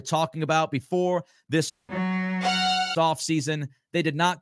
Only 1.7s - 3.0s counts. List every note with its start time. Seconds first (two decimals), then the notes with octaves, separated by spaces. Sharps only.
1.91 F#3
2.43 F#5 F6